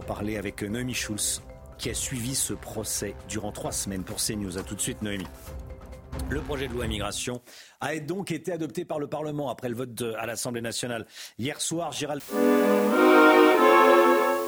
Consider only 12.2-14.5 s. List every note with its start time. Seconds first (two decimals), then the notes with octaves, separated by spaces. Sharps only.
12.31 G#3 B3 D4
12.94 C4 D#4 F#4 A#4
13.57 C4 F4 A4 C#5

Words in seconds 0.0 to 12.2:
parler avec Noémie Schulz, qui a suivi ce procès durant trois semaines pour CNews. A tout de suite, Noémie. Le projet de loi immigration a donc été adopté par le Parlement après le vote à l'Assemblée nationale. Hier soir, Gérald